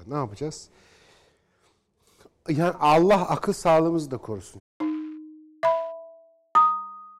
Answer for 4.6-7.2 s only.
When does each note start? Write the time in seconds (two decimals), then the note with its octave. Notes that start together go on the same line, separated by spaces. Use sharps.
4.80 D#4
5.63 E5 B5
6.55 A#5 D#6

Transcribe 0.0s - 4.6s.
Ne yapacağız? Yani Allah akıl sağlığımızı da korusun.